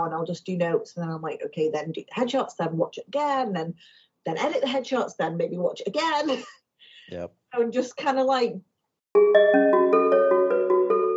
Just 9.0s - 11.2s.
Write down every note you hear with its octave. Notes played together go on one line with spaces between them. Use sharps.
G#4
D#5
C#4
F#4
A4
C#5
F#4
B4
F#4
A4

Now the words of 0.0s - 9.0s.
and I'll just do notes, and then I'm like, okay, then do the headshots, then watch it again, and then edit the headshots, then maybe watch it again, Yep. and just kind of like